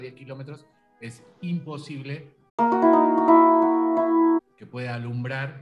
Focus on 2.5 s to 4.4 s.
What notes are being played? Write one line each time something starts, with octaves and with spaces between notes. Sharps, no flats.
A#3
F#4
E4
D#4
F#4
E4
F#4
E4